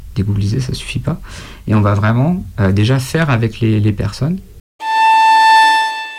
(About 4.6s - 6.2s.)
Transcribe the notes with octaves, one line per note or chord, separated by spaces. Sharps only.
A5